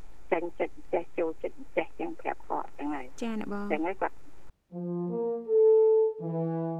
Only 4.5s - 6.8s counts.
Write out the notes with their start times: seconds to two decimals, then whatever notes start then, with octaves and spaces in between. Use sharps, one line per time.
4.72 F3
5.09 A#3
5.47 A4
6.21 E3